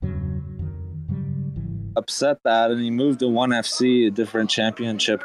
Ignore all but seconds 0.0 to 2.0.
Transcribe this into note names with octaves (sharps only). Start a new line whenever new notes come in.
E2 G2 C#3 F#3
F2 D#3
G2 C#3 F#3 G3
G#1 E3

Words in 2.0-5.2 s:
upset that, and he moved to One FC, a different championship